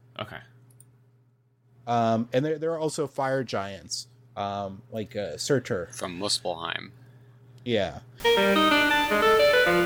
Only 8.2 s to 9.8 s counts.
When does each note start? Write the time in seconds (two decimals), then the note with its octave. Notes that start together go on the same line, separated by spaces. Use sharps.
8.25 A#4
8.37 G3
8.56 D#4
8.71 D4
8.91 A5
9.11 G#3
9.22 A4
9.39 D5
9.53 B4
9.66 F3